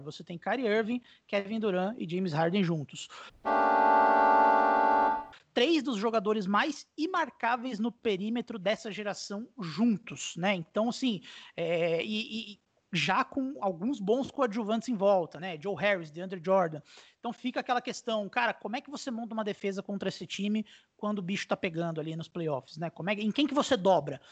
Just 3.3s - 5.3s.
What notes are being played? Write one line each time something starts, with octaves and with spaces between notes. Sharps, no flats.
A3 A#3 C#4 D4 G4